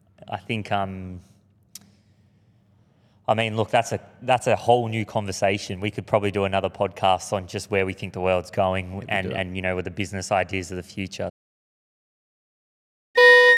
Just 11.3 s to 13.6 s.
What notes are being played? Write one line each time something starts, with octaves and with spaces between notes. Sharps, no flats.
B4 A#6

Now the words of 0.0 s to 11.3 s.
I think. Um, I mean, look, that's a that's a whole new conversation. We could probably do another podcast on just where we think the world's going, and and you know, with the business ideas of the future.